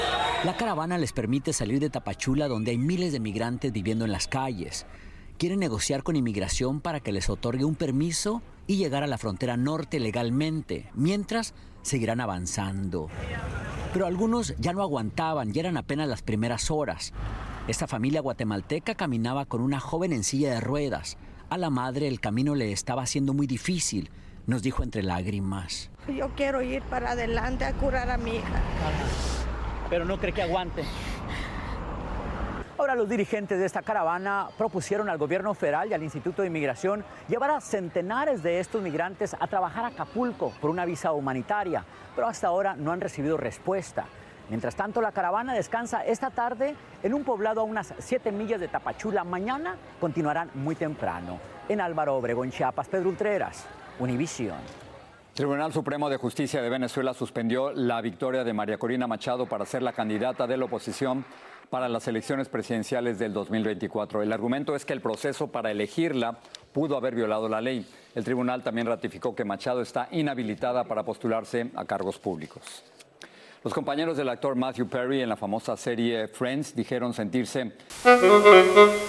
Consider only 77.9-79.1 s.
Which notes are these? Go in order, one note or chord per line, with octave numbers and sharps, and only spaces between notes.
B3
F#3
G#3
G#3
F#3
G#3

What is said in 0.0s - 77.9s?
La caravana les permite salir de Tapachula, donde hay miles de migrantes viviendo en las calles. Quieren negociar con inmigración para que les otorgue un permiso y llegar a la frontera norte legalmente, mientras seguirán avanzando. Pero algunos ya no aguantaban y eran apenas las primeras horas. Esta familia guatemalteca caminaba con una joven en silla de ruedas. A la madre el camino le estaba haciendo muy difícil, nos dijo entre lágrimas. Yo quiero ir para adelante a curar a mi hija. Pero no cree que aguante. Ahora los dirigentes de esta caravana propusieron al gobierno federal y al Instituto de Inmigración llevar a centenares de estos migrantes a trabajar a Acapulco por una visa humanitaria, pero hasta ahora no han recibido respuesta. Mientras tanto, la caravana descansa esta tarde en un poblado a unas 7 millas de Tapachula. Mañana continuarán muy temprano. En Álvaro Obregón, Chiapas, Pedro Ultreras, Univisión. Tribunal Supremo de Justicia de Venezuela suspendió la victoria de María Corina Machado para ser la candidata de la oposición para las elecciones presidenciales del 2024. El argumento es que el proceso para elegirla pudo haber violado la ley. El tribunal también ratificó que Machado está inhabilitada para postularse a cargos públicos. Los compañeros del actor Matthew Perry en la famosa serie Friends dijeron sentirse